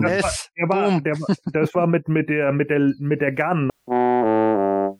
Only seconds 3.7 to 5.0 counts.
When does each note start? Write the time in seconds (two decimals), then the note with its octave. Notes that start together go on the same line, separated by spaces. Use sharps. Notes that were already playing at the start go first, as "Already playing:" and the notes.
3.90 B2
4.23 A2
4.57 G2